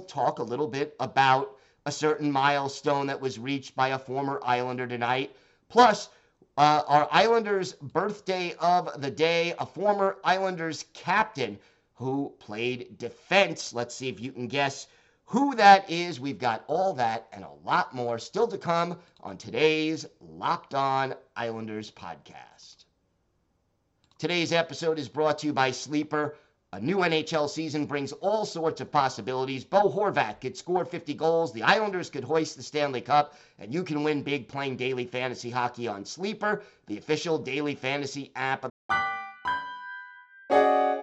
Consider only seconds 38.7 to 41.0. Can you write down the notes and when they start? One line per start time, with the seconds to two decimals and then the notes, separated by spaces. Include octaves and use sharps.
38.89 G5 D6 F#6 B6
39.45 B5 G6
40.50 C#4 F#4 G#4 D5 D#5 F#5